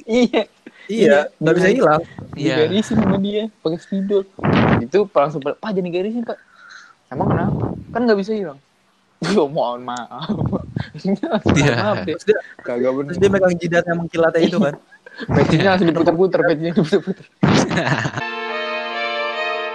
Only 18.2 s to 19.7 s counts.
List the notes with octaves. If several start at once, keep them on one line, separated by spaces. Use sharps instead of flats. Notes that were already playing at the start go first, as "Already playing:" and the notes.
Already playing: A#3 F4 A4 A5
D#5
D5
D#5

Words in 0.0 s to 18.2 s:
iya iya nggak bisa hilang Iya. digarisin sama dia pakai spidol itu langsung pak jadi garisin pak emang kenapa kan nggak bisa hilang Yo mohon maaf. Iya. maaf deh. terus dia, Kagak bener. terus dia megang jidatnya mengkilatnya itu kan Pecinya langsung diputer-puter, pecinya diputer-puter.